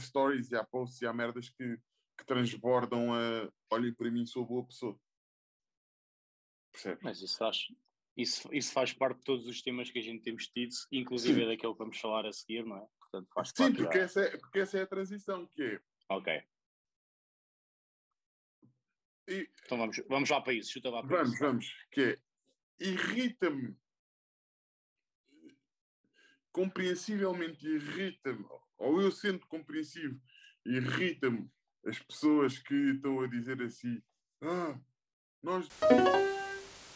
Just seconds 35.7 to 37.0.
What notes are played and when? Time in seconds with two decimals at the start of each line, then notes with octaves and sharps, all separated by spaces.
35.82 D#5
35.90 B3
35.98 F#4
36.06 C#5
36.14 G4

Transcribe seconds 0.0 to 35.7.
stories e há posts e há merdas que, que transbordam a olhem para mim, sou boa pessoa. Percebes? Mas isso faz, isso, isso faz parte de todos os temas que a gente temos tido, inclusive Sim. daquele que vamos falar a seguir, não é? Portanto, faz Sim, porque, essa é, porque essa é a transição que é. Ok. E, então vamos, vamos lá para isso, chuta lá para vamos, isso. Vamos, que é, irrita-me, compreensivelmente irrita-me, ou eu sendo compreensivo, irrita-me as pessoas que estão a dizer assim, ah, nós